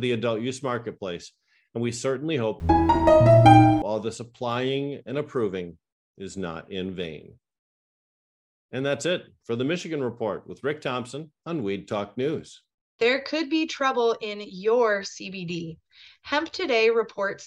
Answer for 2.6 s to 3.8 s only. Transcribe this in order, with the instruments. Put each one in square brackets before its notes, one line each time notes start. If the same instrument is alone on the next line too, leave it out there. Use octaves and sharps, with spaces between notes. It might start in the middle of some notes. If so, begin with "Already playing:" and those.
Already playing: [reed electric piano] E2
[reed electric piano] E4 [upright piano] G#5
[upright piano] A#5
[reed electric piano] E4
[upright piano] D#5
[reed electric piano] A#2
[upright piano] E5
[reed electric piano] D#4 [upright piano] G5